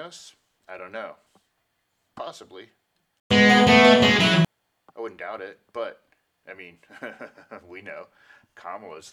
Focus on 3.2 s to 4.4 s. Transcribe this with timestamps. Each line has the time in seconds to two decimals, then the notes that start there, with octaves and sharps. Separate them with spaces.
3.31 B2 G#3
3.50 B3
3.67 A3 B3
3.85 B2
4.02 G#3 C#4
4.19 F#3 E4